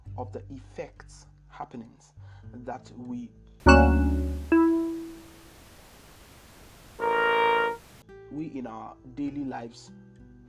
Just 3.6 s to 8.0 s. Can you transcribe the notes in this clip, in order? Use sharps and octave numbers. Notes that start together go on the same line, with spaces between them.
D2 F#3 A#3 C#4 F#6 E7
E4
A1 A#4